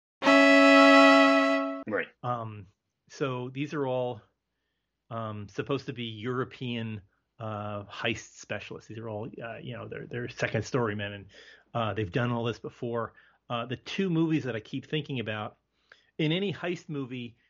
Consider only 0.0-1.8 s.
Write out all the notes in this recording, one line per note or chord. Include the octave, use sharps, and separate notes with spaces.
C#4 E5